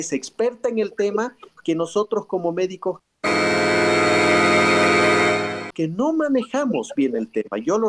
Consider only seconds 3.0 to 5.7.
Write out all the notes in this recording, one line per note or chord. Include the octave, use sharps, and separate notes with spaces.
F2 G#2 B2 E3 F4 D#5